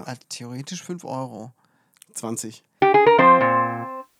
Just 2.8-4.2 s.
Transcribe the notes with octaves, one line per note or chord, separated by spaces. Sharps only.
G4
G#4
A#4
F3 C4 C5
A#2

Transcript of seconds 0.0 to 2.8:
Äh, theoretisch 5 Euro. 20.